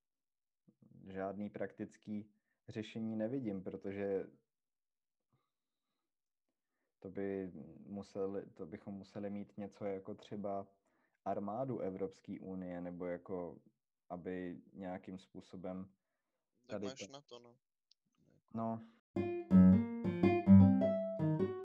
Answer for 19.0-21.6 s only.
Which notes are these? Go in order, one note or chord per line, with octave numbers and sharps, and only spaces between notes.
F4
F#2
A#3
F3
F4
G2
C4
E5
D#3
F#4